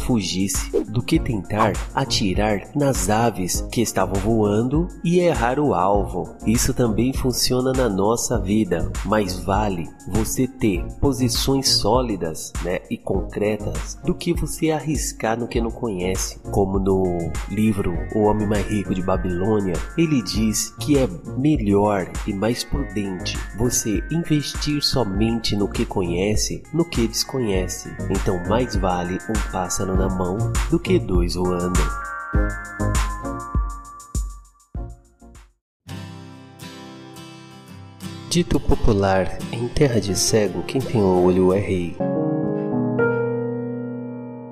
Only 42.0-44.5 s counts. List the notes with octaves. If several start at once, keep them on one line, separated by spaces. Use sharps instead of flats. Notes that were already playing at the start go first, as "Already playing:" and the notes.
Already playing: C#3 F#3 G#3 C#5
D#3
G#3
B2
B3 A#4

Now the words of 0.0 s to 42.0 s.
fugisse, do que tentar atirar nas aves que estavam voando e errar o alvo. Isso também funciona na nossa vida, mas vale você ter posições sólidas né, e concretas do que você arriscar no que não conhece. Como no livro O Homem Mais Rico de Babilônia, ele diz que é melhor e mais prudente você investir somente no que conhece no que desconhece. Então mais vale um pássaro na mão do que dois voando. Dito popular, em terra de cego, quem tem um olho é rei.